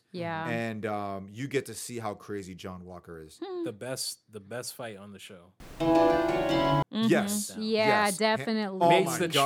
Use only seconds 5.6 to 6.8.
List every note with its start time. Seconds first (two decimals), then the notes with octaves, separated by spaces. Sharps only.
5.80 E3
5.95 D4 F4 D5
6.10 G5
6.28 F#3 C#5
6.49 C#4 E4 B5 C6
6.65 D3